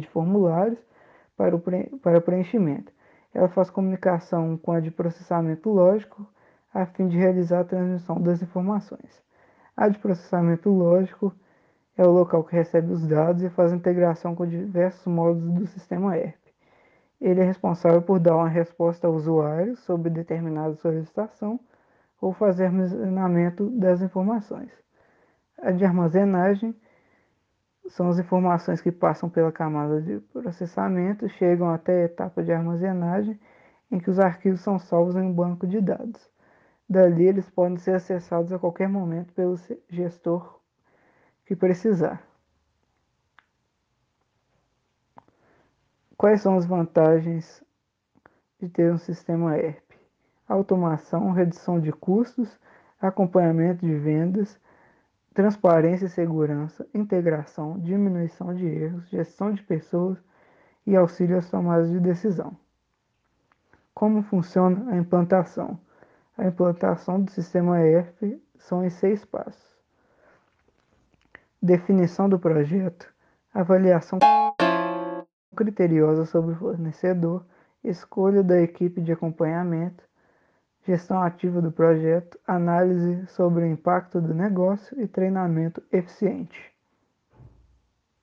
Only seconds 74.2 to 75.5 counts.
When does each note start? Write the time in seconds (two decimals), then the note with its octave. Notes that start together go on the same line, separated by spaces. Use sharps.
74.21 A3 F5 G#5
74.60 F3 C#4 E4 F4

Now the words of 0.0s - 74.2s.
de formulários para o, para o preenchimento. Ela faz comunicação com a de processamento lógico, a fim de realizar a transmissão das informações. A de processamento lógico é o local que recebe os dados e faz integração com diversos módulos do sistema ERP. Ele é responsável por dar uma resposta ao usuário sobre determinada solicitação ou fazer armazenamento das informações. A de armazenagem são as informações que passam pela camada de processamento, chegam até a etapa de armazenagem, em que os arquivos são salvos em um banco de dados. Dali, eles podem ser acessados a qualquer momento pelo gestor que precisar. Quais são as vantagens de ter um sistema ERP? Automação, redução de custos, acompanhamento de vendas, transparência e segurança, integração, diminuição de erros, gestão de pessoas e auxílio às tomadas de decisão. Como funciona a implantação? A implantação do sistema ERP são em seis passos. Definição do projeto, avaliação